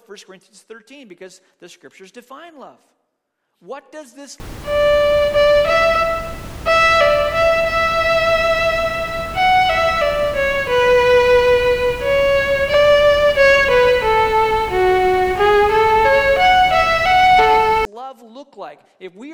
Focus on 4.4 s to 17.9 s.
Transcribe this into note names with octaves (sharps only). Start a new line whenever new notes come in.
D5
D5
E5
E5
D5
E5
E5
F#5
E5
D5
C#5
B4
C#5
D5
C#5
B4
A4
F#4
G#4
A4
C#5
F#5
E5
F#5
A4